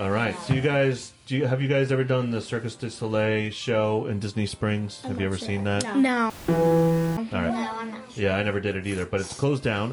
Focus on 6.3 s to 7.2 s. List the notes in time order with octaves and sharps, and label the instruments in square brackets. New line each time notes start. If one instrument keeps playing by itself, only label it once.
[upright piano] E3